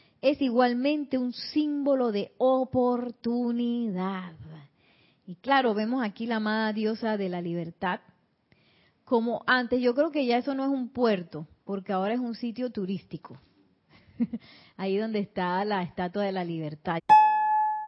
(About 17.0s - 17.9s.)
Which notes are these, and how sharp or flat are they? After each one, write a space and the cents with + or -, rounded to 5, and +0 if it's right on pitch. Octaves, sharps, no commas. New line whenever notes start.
A5 -45